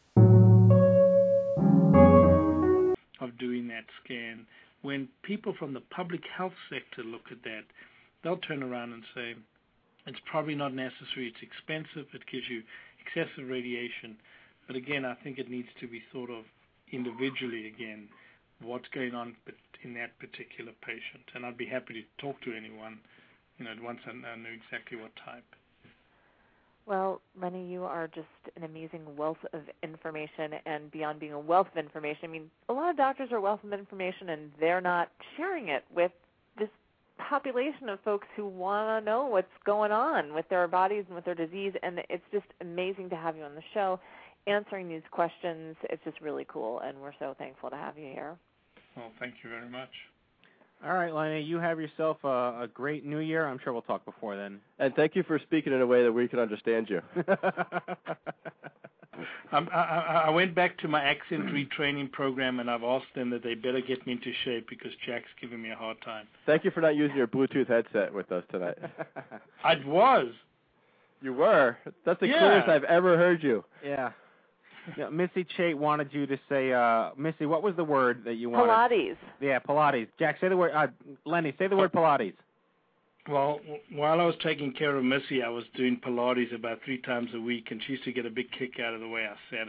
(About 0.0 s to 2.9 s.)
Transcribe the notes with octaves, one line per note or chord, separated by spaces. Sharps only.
A2 F#3
C#5
D#3 F3 G3 C#4
F2 B3 G#4 C#5 C#6
D#4
F#4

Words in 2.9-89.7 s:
of doing that scan? when people from the public health sector look at that, they'll turn around and say, it's probably not necessary, it's expensive, it gives you excessive radiation. But again, I think it needs to be thought of individually again, what's going on in that particular patient. And I'd be happy to talk to anyone, you know, once I know exactly what type. Well, Lenny, you are just an amazing wealth of information, and beyond being a wealth of information, I mean, a lot of doctors are wealth of information, and they're not sharing it with population of folks who want to know what's going on with their bodies and with their disease. And it's just amazing to have you on the show answering these questions. It's just really cool, and we're so thankful to have you here. Well, thank you very much. All right, Lenny, you have yourself a, a great new year. I'm sure we'll talk before then. And thank you for speaking in a way that we can understand you. I, I, I went back to my accent retraining program, and I've asked them that they better get me into shape because Jack's giving me a hard time. Thank you for not using your Bluetooth headset with us tonight. I was. You were. That's the Yeah. clearest I've ever heard you. Yeah. yeah. Missy Chait wanted you to say, uh, Missy, what was the word that you wanted? Pilates. Yeah, Pilates. Jack, say the word. Uh, Lenny, say the word Pilates. Well, while I was taking care of Missy, I was doing Pilates about three times a week, and she used to get a big kick out of the way I said